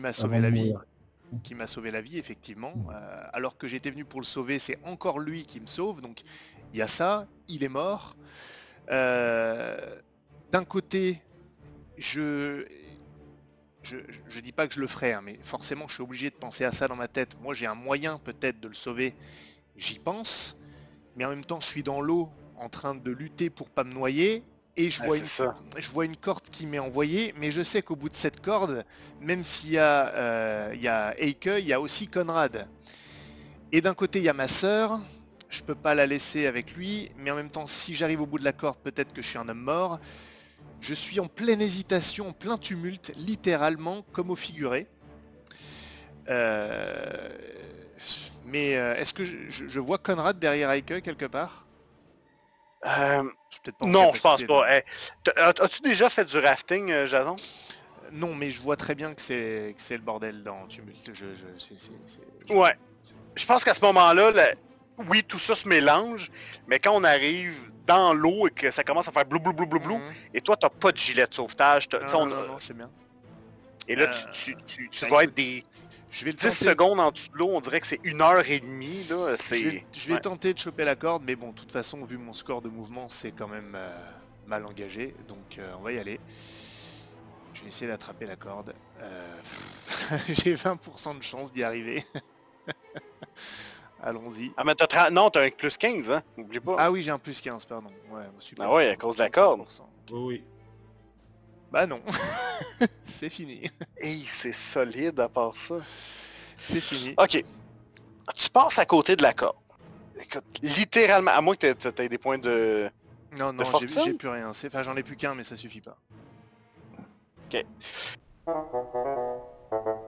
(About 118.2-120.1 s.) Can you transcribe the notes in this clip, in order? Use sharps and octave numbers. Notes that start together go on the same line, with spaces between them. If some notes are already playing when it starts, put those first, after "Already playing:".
E3
D#3
B2
B2
C#3
B2
A2
A2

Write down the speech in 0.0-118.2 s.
m'a sauvé la vie. Qui m'a sauvé la vie, effectivement. Euh, alors que j'étais venu pour le sauver, c'est encore lui qui me sauve. Donc, il y a ça. Il est mort. Euh, d'un côté, je... Je, je, dis pas que je le ferai, hein, mais forcément je suis obligé de penser à ça dans ma tête. Moi j'ai un moyen peut-être de le sauver, j'y pense, mais en même temps je suis dans l'eau en train de lutter pour pas me noyer et je, vois une, je vois une corde qui m'est envoyée, mais je sais qu'au bout de cette corde, même s'il y a, euh, il y a Eike, il y a aussi Conrad. Et d'un côté, il y a ma sœur, je peux pas la laisser avec lui, mais en même temps, si j'arrive au bout de la corde, peut-être que je suis un homme mort. Je suis en pleine hésitation, en plein tumulte, littéralement, comme au figuré. Euh, mais euh, est-ce que je, vois Conrad derrière Eike quelque part? Euh, non, je pense pas. As-tu déjà fait du rafting, euh, Jason? Non, mais je vois très bien que c'est le bordel dans Tumult. Je, Ouais. Je pense qu'à ce moment-là, oui, tout ça se mélange, mais quand on arrive dans l'eau et que ça commence à faire blou blou blou blou blou, mhm. et toi, t'as pas de gilet de sauvetage. Non, non, non, je sais bien. Et là, tu, tu, tu, ben, vas être des, je vais 10 secondes en dessous de l'eau, on dirait que c'est une heure et demie. Là. Je vais, tenter de choper la corde, mais bon, de toute façon, vu mon score de mouvement, c'est quand même euh, mal engagé. Donc euh, on va y aller. Je vais essayer d'attraper la corde. Euh, j'ai 20% de chance d'y arriver. Allons-y. Ah, mais t'as non, t'as un plus 15, hein N'oublie pas. Ah oui, j'ai un plus 15, pardon. Ouais, super. Ah ouais, à cause de la corde. Oui, oui. Bah non, c'est fini. Et c'est solide à part ça. C'est fini. Ok. Tu passes à côté de la corde. Écoute, littéralement, à moins que tu aies des points de. Non, non, j'ai plus rien. Enfin, j'en ai plus qu'un, mais ça suffit pas. Ok.